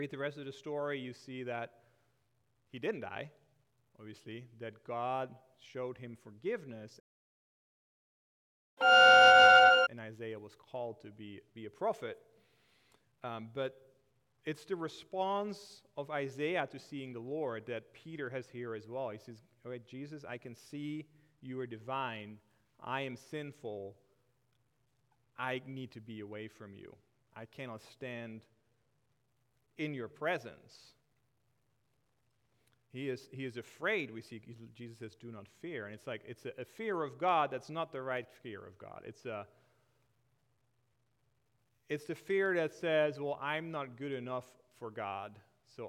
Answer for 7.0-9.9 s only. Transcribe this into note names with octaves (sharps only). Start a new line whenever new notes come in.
C5 F#5 F6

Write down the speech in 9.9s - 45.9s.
and Isaiah was called to be, be a prophet. Um, but it's the response of Isaiah to seeing the Lord that Peter has here as well. He says, All right, Jesus, I can see you are divine. I am sinful. I need to be away from you. I cannot stand in your presence. He is, he is afraid. We see Jesus says, Do not fear. And it's like, it's a, a fear of God that's not the right fear of God. It's a it's the fear that says, well, I'm not good enough for God, so